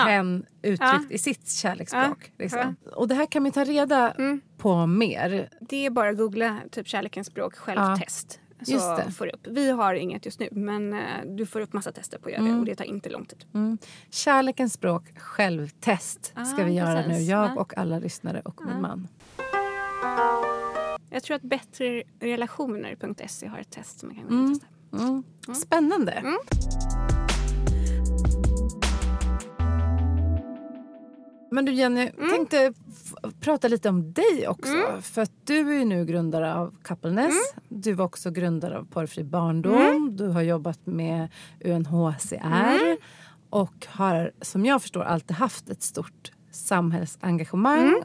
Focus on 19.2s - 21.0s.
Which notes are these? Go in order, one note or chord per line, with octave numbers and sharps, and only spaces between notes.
C5
G4
B3
A#3
D5
D#5